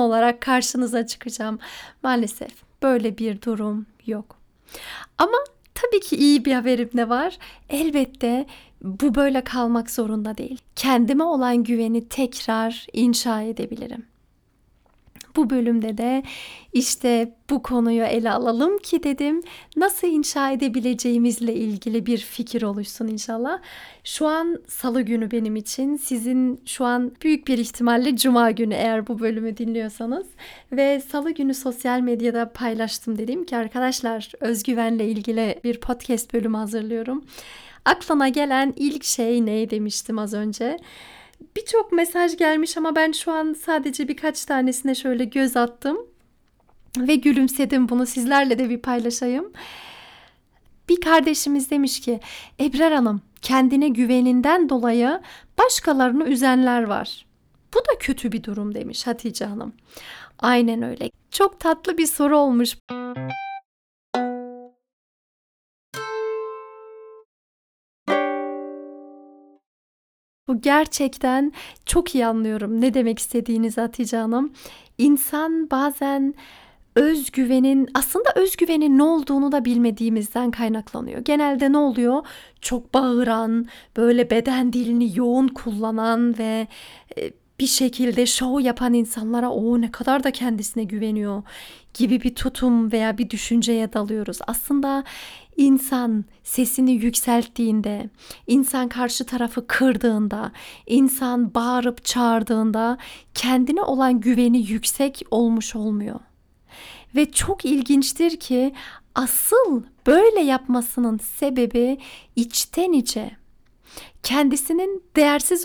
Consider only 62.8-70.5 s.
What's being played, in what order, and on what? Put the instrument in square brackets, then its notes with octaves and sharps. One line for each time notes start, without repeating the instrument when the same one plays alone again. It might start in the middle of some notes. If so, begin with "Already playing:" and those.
[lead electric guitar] B3
C3
G5
[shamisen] B3
[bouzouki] A4 C5
[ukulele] D4 G4 C#5